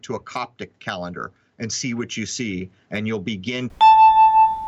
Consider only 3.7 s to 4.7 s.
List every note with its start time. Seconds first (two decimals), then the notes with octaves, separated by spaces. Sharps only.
3.81 A5